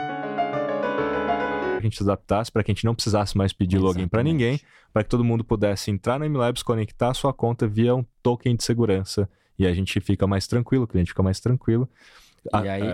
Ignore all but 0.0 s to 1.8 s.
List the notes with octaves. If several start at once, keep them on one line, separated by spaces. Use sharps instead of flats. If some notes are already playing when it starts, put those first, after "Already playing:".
Already playing: D3 F#5
C#4
G#3
G#3 F5
D3 D5
G#3 C#5
C#4 B4
D2 A4
G#3 B4
C#4 F5
C#4 B4
G#4
F#4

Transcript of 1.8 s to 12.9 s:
que a gente se adaptasse, para que a gente não precisasse mais pedir Exatamente. login para ninguém, para que todo mundo pudesse entrar no MLabs, conectar a sua conta via um token de segurança e a gente fica mais tranquilo, o cliente fica mais tranquilo. E aí,